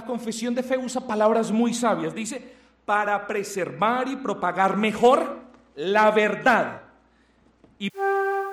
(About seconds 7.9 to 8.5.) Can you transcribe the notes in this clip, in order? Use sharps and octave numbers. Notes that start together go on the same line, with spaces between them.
G4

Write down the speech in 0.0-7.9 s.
confesión de fe usa palabras muy sabias. Dice, para preservar y propagar mejor la verdad y